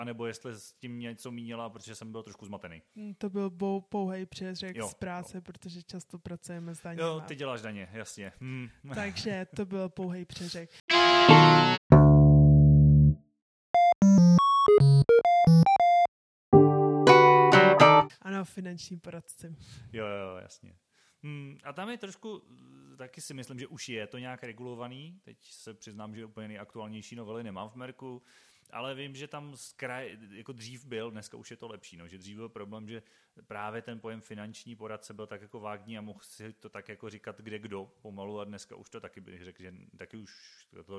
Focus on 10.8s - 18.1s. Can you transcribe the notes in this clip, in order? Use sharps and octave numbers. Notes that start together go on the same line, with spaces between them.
E4 F4 G#4
B2 D#3 F#3 A4
D2
F5
G3
F3
C#6
G#4
C#3
A#4
F5
E3
G5
F5
D3 G4
F#4 B4
F#3 G3 F#4
D#3 A4 D5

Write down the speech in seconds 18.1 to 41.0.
Ano, finanční poradci. Jo, jo, jasně. Hmm, a tam je trošku, taky si myslím, že už je to nějak regulovaný. Teď se přiznám, že úplně nejaktuálnější novely nemám v Merku, ale vím, že tam z kraj, jako dřív byl, dneska už je to lepší, no, že dřív byl problém, že právě ten pojem finanční poradce byl tak jako vágní a mohl si to tak jako říkat kde kdo pomalu a dneska už to taky bych řekl, že taky už to,